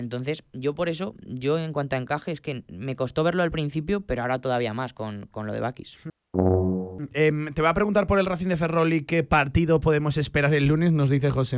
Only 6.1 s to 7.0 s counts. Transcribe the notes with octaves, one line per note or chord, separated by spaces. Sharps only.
F#2